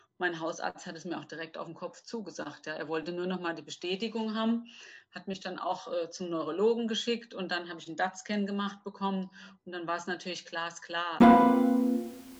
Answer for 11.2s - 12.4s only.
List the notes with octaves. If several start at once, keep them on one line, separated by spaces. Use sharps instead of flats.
A#3 C4 F4 B4 F5 F#5